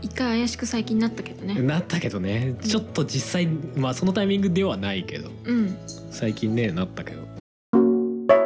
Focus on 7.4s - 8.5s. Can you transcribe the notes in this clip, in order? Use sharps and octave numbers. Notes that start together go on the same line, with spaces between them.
A#3 C#4 F#4
C#5 E5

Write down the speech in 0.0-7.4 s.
一回怪しく最近なったけどうん、ね。なったけどね。ちょっと実際まあそのタイミングではないけど。うん。最近ねなったけど。